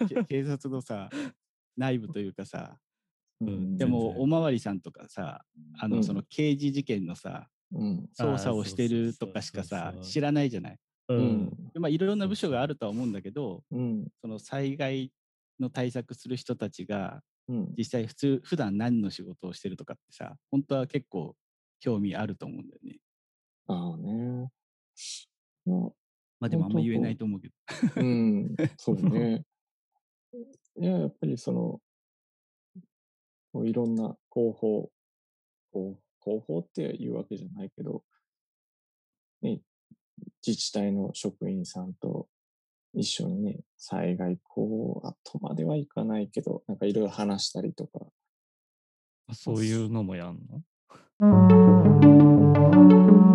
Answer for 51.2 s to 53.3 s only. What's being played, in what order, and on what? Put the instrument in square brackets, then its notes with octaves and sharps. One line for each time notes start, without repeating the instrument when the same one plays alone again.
[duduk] G#3
[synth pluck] G#2 [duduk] F#3
[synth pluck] A4
G#2
[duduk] D3 [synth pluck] G#3
[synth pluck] D4
D4
[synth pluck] G#2 [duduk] D3
[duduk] D3 [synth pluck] D4
[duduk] F#3 [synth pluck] D4
[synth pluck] A4
G#3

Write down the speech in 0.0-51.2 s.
け 警察のさ、内部というかさ、うんでも、おまわりさんとかさ、あの、うんその刑事事件のさ、うん。捜査をしてるとかしかさ知らないじゃない？う。うんまあ、いろんな部署があるとは思うんだけど、うん。その災害の対策する人たちが、うん。実際普通、普段何の仕事をしてるとかってさ、本当は結構興味あると思うんだよね。ああね。まあまあでもあんま言えないと思うけど。うん、そうね。いや、やっぱりその、こういろんな広報、こう広報っていうわけじゃないけど、ね、自治体の職員さんと一緒にね、災害こう、後まではいかないけど、なんかいろいろ話したりとか、そういうのもやんの？